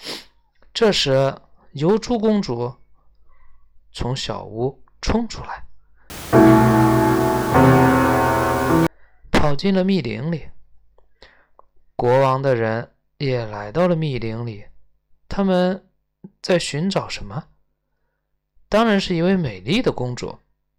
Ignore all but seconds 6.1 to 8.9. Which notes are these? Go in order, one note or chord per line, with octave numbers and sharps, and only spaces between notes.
C2 B2 A3 E4
E1 E2 C3
E3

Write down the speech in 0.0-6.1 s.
这时，油猪公主从小屋冲出来，